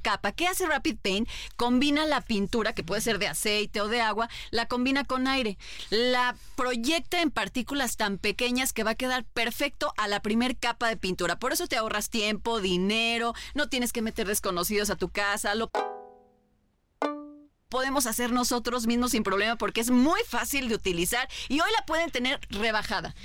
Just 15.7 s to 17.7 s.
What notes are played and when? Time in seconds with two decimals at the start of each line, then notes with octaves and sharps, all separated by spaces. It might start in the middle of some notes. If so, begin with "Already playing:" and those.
15.75 G#3 B3 G4
17.02 D4 D5